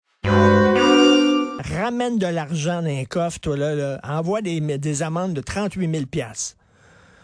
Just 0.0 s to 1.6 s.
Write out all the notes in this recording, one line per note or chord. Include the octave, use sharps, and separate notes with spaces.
G2 G#3 F#4 B4 C5
B3 D4 D6 F6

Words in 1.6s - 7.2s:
Ramène de l'argent dans un coffre, toi, là. là. Envoie des, des amendes de 38 000 piastres.